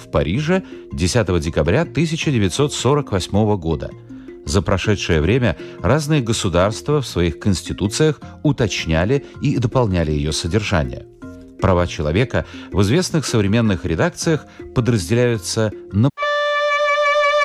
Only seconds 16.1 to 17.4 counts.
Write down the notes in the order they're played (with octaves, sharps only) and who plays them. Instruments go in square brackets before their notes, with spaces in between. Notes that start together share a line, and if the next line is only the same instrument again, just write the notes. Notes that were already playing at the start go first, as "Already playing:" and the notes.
[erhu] D5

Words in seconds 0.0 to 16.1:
в Париже 10 декабря 1948 года. За прошедшее время разные государства в своих конституциях уточняли и дополняли ее содержание– Права человека в известных современных редакциях подразделяются на